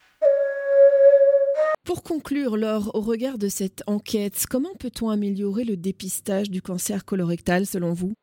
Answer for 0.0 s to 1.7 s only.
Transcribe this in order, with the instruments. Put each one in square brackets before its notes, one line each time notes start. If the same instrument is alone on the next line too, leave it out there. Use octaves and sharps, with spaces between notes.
[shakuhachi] D#5
C#5
D#5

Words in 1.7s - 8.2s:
Pour conclure, Laure, au regard de cette enquête, comment peut-on améliorer le dépistage du cancer colorectal selon vous?